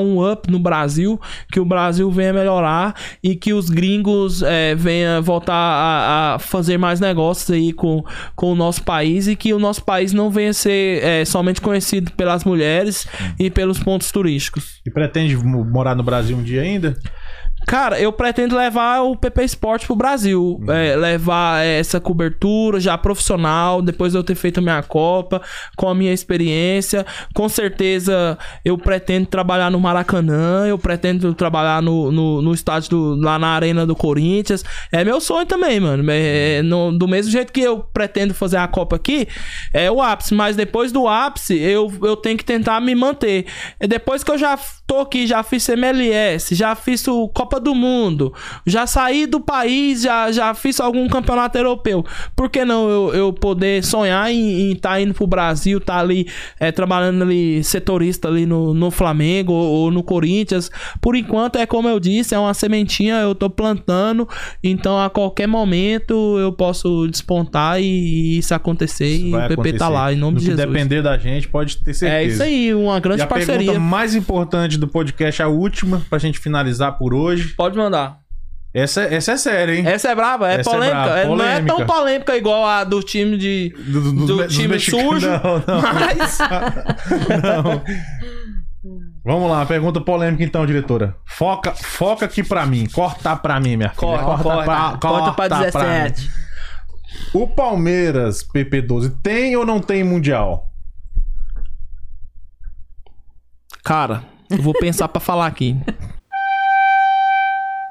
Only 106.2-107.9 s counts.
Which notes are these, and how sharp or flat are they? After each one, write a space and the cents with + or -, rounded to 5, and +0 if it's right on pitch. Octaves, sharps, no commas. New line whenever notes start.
G5 -15